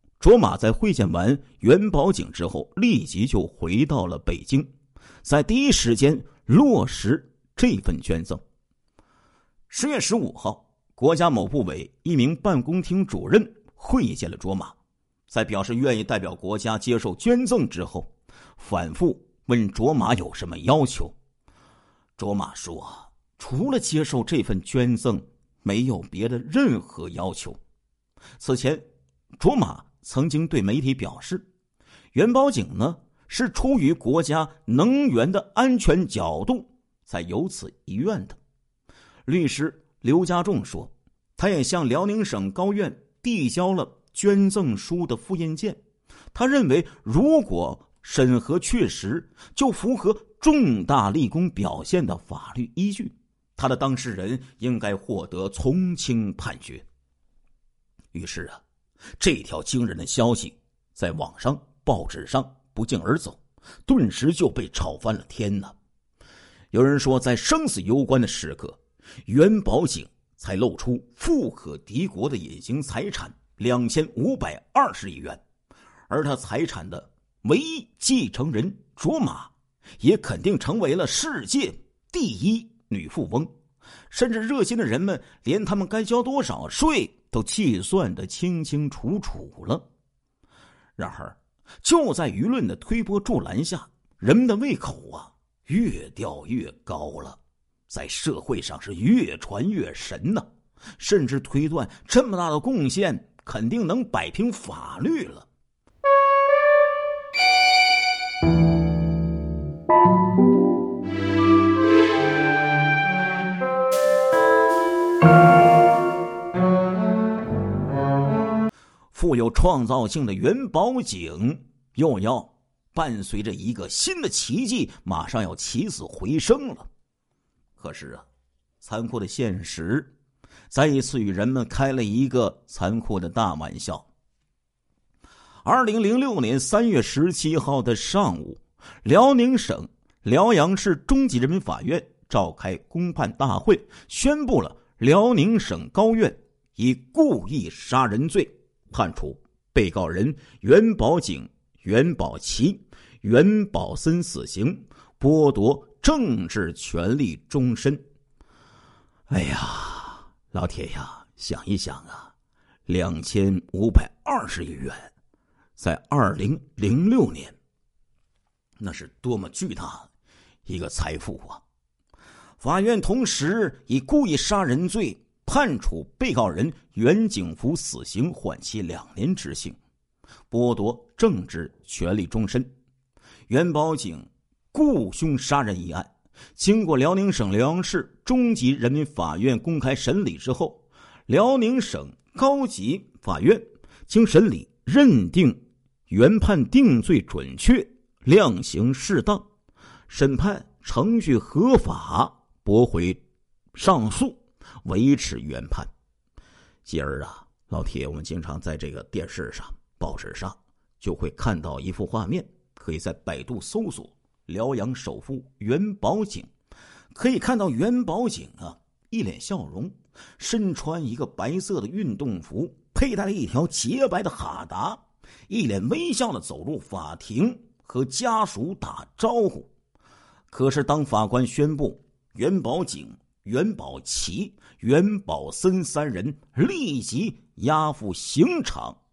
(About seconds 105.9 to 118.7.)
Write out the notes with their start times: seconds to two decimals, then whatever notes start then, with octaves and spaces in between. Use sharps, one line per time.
106.05 C#5
106.48 D5
107.35 F#5 D7
108.43 D2 E3
109.89 F4 D#5 A5 B5
110.05 A2 F#3
110.38 B3 G4
110.55 D4 F4
111.00 G2 E4
111.38 D6
111.76 E4 G#4 A4 C5
112.13 D3 G5
112.99 F#3
113.61 C4
113.92 D5
114.33 E4 A4
114.69 F4
115.22 D#3 E3 A#3 C4 C#5 F6
115.58 A#4 D#5
116.55 F#3
116.98 A3
117.43 G1
117.89 C#3
118.28 A3